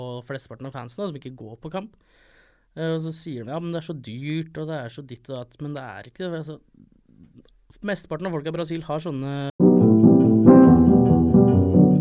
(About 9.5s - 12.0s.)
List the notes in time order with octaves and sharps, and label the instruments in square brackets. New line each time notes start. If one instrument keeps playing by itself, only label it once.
[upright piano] F#3 B3 D#4 G4
A2
E3 G3 C4
A2
E3 G3 C4
E2
B2 G3
E2
B2 G3
F#2
D3 F#3 B3 D4